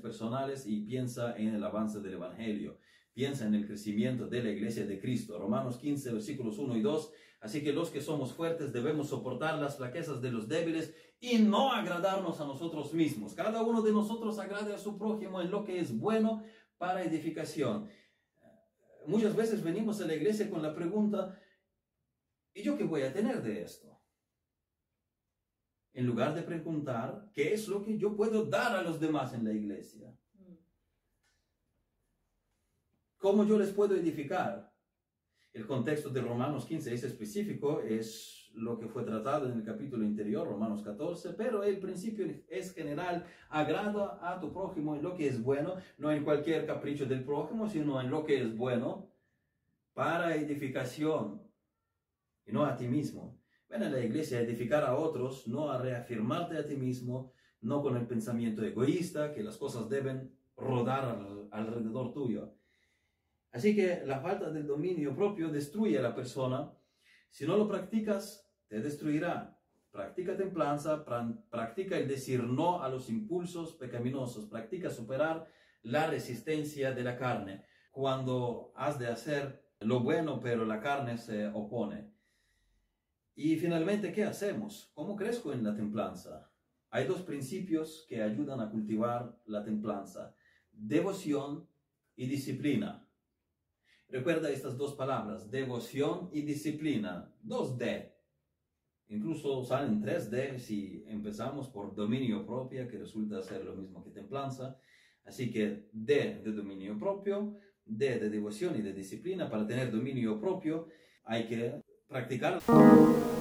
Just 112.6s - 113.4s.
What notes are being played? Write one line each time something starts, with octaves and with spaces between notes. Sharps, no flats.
D#3 G#3 A#3 B3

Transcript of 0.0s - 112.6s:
personales y piensa en el avance del Evangelio. Piensa en el crecimiento de la iglesia de Cristo. Romanos 15, versículos 1 y 2. Así que los que somos fuertes debemos soportar las flaquezas de los débiles y no agradarnos a nosotros mismos. Cada uno de nosotros agrade a su prójimo en lo que es bueno para edificación. Muchas veces venimos a la iglesia con la pregunta, ¿y yo qué voy a tener de esto? En lugar de preguntar, ¿qué es lo que yo puedo dar a los demás en la iglesia? ¿Cómo yo les puedo edificar? El contexto de Romanos 15 es específico, es lo que fue tratado en el capítulo anterior, Romanos 14, pero el principio es general, agrada a tu prójimo en lo que es bueno, no en cualquier capricho del prójimo, sino en lo que es bueno, para edificación, y no a ti mismo. Ven a la iglesia a edificar a otros, no a reafirmarte a ti mismo, no con el pensamiento egoísta, que las cosas deben rodar alrededor tuyo. Así que la falta del dominio propio destruye a la persona. Si no lo practicas, te destruirá. Practica templanza, practica el decir no a los impulsos pecaminosos, practica superar la resistencia de la carne. Cuando has de hacer lo bueno, pero la carne se opone. Y finalmente, ¿qué hacemos? ¿Cómo crezco en la templanza? Hay dos principios que ayudan a cultivar la templanza, devoción y disciplina. Recuerda estas dos palabras, devoción y disciplina. Dos D. Incluso salen tres D si empezamos por dominio propio, que resulta ser lo mismo que templanza. Así que D de dominio propio, D de devoción y de disciplina. Para tener dominio propio hay que practicar